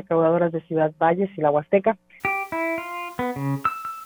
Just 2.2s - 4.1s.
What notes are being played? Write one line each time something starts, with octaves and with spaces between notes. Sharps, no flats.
G4
E4
F4
B3
C#3
E6
E6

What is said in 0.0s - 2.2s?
recaudadoras de Ciudad Valles y la Huasteca.